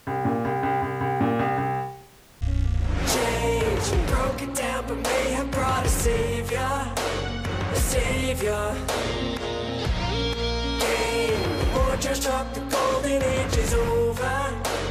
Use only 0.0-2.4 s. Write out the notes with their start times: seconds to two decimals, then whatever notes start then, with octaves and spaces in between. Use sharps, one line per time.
0.07 C2
0.25 A#2
0.45 C2
0.63 C2
0.82 C2
1.01 C2
1.21 A#2
1.39 C2
1.58 C2